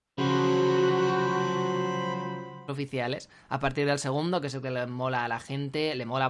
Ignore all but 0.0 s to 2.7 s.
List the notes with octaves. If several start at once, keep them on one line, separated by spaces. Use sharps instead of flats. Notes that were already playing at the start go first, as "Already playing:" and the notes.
C#3 F3 F#3 F#4 C5 B5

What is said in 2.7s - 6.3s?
oficiales. A partir del segundo, que es el que le mola a la gente, le mola